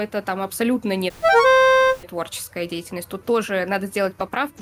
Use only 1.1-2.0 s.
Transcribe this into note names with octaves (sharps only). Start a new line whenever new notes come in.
E5
G5
A#4
C#6
C5